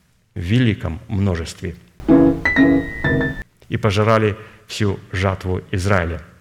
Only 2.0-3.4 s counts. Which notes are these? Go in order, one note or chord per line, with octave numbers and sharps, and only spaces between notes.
F#2 C#3 E3
B6
F#2 C#3 E3 A#6
C#2 C3 D#3 A6
A6